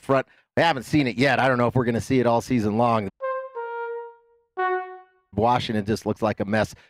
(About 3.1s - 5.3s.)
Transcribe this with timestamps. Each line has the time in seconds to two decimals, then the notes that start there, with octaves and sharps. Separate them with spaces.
3.22 C5
3.56 A#4
4.58 F#4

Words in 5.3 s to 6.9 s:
Washington just looks like a mess.